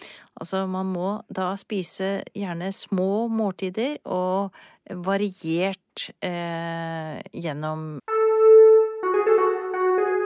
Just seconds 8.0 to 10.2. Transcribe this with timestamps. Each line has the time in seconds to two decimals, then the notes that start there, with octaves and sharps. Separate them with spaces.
8.08 A4
9.03 F#4
9.14 G#4
9.26 A4
9.38 F#4
9.73 F#4
9.98 G#4